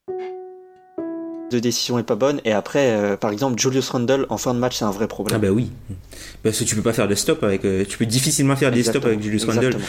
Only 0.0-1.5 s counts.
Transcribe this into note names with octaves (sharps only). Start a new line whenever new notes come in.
F#4
E4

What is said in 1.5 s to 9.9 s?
de décision est pas bonne. Et après, euh, par exemple, Julius Randle en fin de match, c'est un vrai Ah problème. bah oui. Parce que tu peux pas faire de stop avec. euh, tu peux difficilement faire des stops avec Julius Randle.